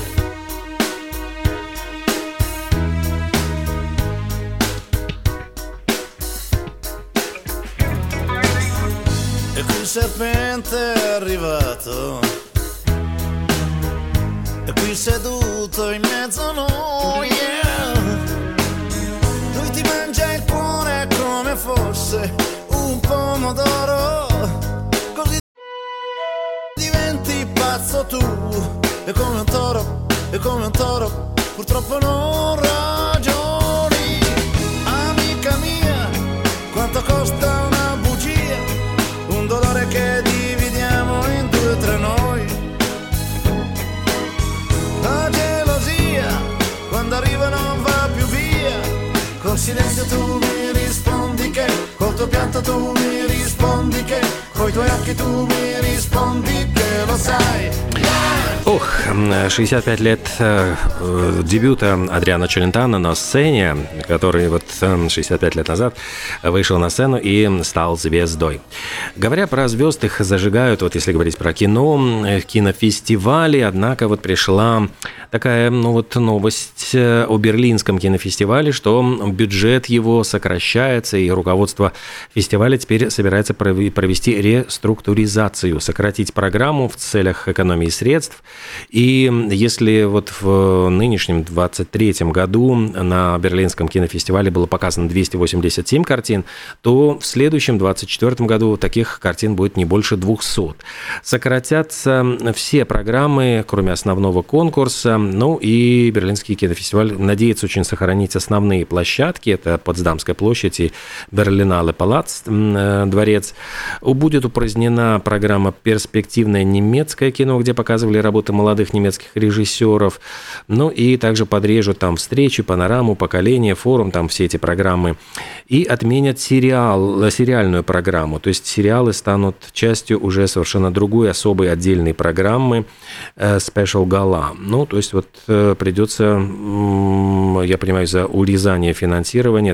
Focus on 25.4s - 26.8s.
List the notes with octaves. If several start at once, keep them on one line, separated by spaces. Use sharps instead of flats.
B4
E5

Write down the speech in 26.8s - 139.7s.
diventi pazzo tu E come un toro, e come un toro Purtroppo non ragioni Amica mia, quanto costa una bugia Un dolore che dividiamo in due tra noi. La gelosia, quando arriva non va più via. Col silenzio tu mi rispondi che, col tuo pianto tu mi rispondi che, coi tuoi occhi tu mi rispondi che lo sai. Ох, 65 лет э, дебюта Адриана Челентана на сцене, который вот 65 лет назад вышел на сцену и стал звездой. Говоря про звезд, их зажигают, вот если говорить про кино, кинофестивали, однако вот пришла такая ну вот новость э, о Берлинском кинофестивале, что бюджет его сокращается, и руководство фестиваля теперь собирается провести реструктуризацию, сократить программу в целях экономии экономии средств. И если вот в нынешнем 23 году на Берлинском кинофестивале было показано 287 картин, то в следующем 24 году таких картин будет не больше 200. Сократятся все программы, кроме основного конкурса. Ну и Берлинский кинофестиваль надеется очень сохранить основные площадки. Это Потсдамская площадь и Берлинале Палац, э, дворец. Будет упразднена программа «Перспективное немецкое кино», где показывали работы молодых немецких режиссеров. Ну и также подрежут там встречи, панораму, поколение, форум, там все эти программы. И отменят сериал, сериальную программу. То есть сериалы станут частью уже совершенно другой, особой, отдельной программы э, Special Gala. Ну, то есть вот э, придется, я понимаю, за урезание финансирования